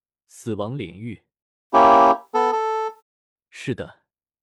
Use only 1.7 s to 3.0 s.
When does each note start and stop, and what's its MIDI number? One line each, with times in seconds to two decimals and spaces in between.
1.73 2.11 58
1.73 2.11 61
1.73 2.11 64
1.73 2.11 67
2.34 2.51 59
2.34 2.51 69
2.52 2.88 69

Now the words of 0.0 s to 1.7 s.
死亡领域。